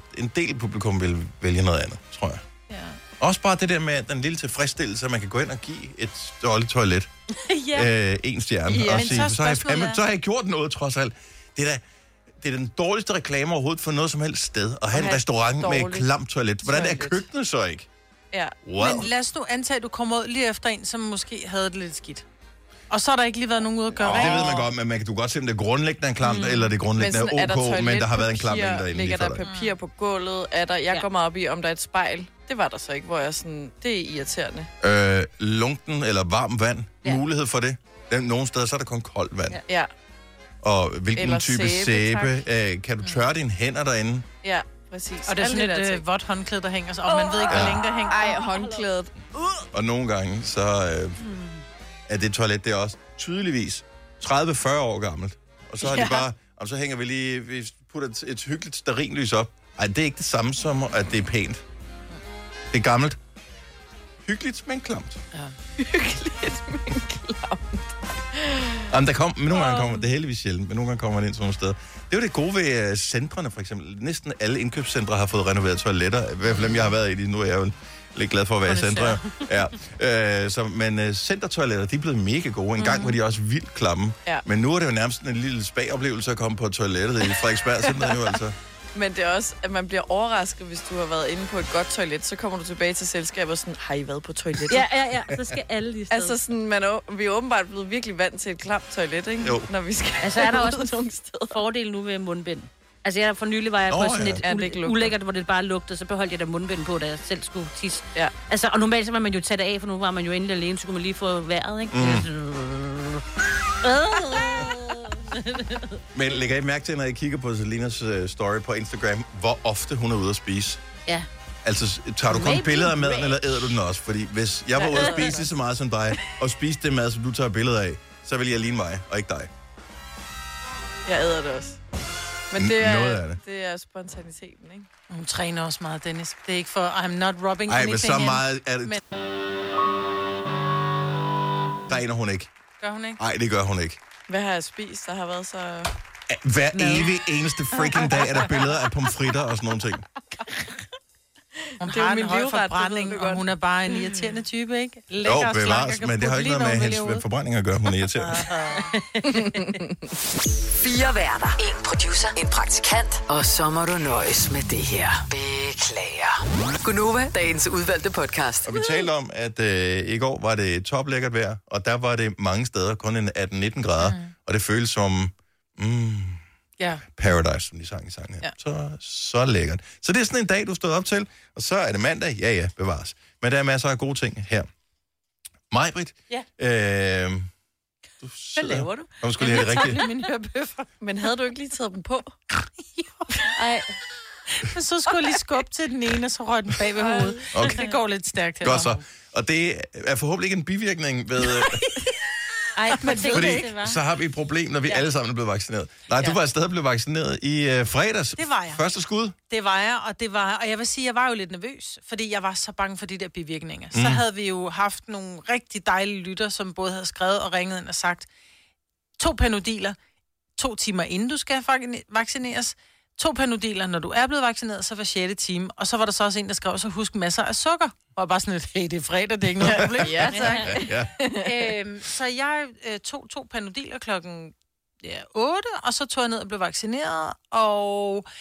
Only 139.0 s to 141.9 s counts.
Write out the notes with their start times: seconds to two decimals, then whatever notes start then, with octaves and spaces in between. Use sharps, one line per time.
139.12 G3 D4
139.73 C#6 D#6
140.46 D3 G3 C#5
141.12 B4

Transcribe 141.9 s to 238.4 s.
træner hun ikke. Gør hun ikke? Nej, det gør hun ikke. Hvad har jeg spist, der har været så... Hver evig eneste freaking dag er der billeder af pomfritter og sådan nogle ting. Hun Det er har en min høj forbrænding, og hun er bare en irriterende type, ikke? Lækker Jo, bevares, kan men det har ikke noget med hendes forbrænding at gøre. Hun er irriterende. Fire værter. En producer. En praktikant. Og så må du nøjes med det her. Beklager. Gunova, dagens udvalgte podcast. Og vi talte om, at øh, i går var det toplækkert vejr, og der var det mange steder kun en 18-19 grader, mm. og det føles som mm, Ja. paradise, som de sang i sangen her. Ja. Så, så lækkert. Så det er sådan en dag, du stod op til, og så er det mandag, ja ja, bevares. Men der er masser af gode ting her. Majbrit, Ja. øh, du sidder... Hvad laver du? Nå, skulle lige have det rigtigt. Mine hørebøffer. Men havde du ikke lige taget dem på? Ej, Men så skulle jeg lige skubbe til den ene, og så røg den bag ved hovedet. Okay. Det går lidt stærkt her. Godt så. Og det er forhåbentlig ikke en bivirkning ved... ej, det, Fordi det var. så har vi et problem, når vi ja. Alle sammen er blevet vaccineret. Nej, ja. Du var stadig blevet vaccineret i øh, fredags. Det var jeg. Første skud. Det var jeg, og det var, og jeg vil sige, jeg var jo lidt nervøs, fordi jeg var så bange for de der bivirkninger. Mm. Så havde vi jo haft nogle rigtig dejlige lytter, som både havde skrevet og ringet ind og sagt, to panodiler, to timer inden du skal vac- vaccineres, to panodiler, når du er blevet vaccineret, så var 6. time. Og så var der så også en, der skrev, så husk masser af sukker. Og bare sådan lidt, hey, det er fredag, det er ikke noget problem. Ja, tak. Ja. øhm, så jeg øh, tog to panodiler klokken ja, 8, og så tog jeg ned og blev vaccineret, og,